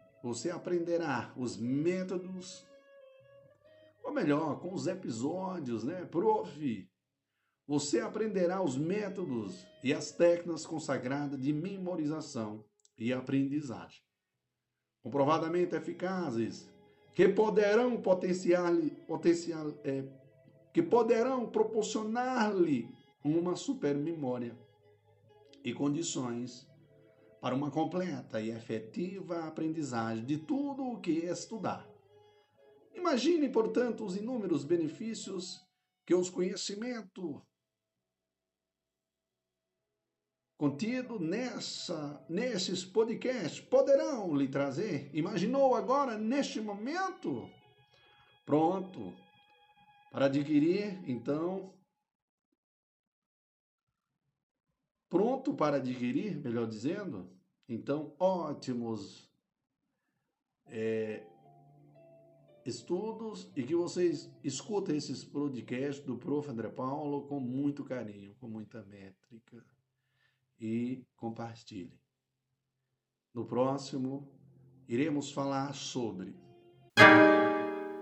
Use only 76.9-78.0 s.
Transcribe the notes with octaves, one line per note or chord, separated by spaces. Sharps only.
G3 A#3 D#4 G#4 G5 G#5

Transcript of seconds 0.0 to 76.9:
você aprenderá os métodos, ou melhor, com os episódios, né, prof? Você aprenderá os métodos e as técnicas consagradas de memorização e aprendizagem, comprovadamente eficazes, que poderão potenciar, potencial, é, que poderão proporcionar-lhe uma super memória e condições para uma completa e efetiva aprendizagem de tudo o que estudar. Imagine, portanto, os inúmeros benefícios que os conhecimentos contido nessa nesses podcasts poderão lhe trazer. Imaginou agora neste momento? Pronto. Para adquirir, então, pronto para adquirir, melhor dizendo. Então, ótimos é, estudos e que vocês escutem esses podcasts do Prof. André Paulo com muito carinho, com muita métrica e compartilhem. No próximo, iremos falar sobre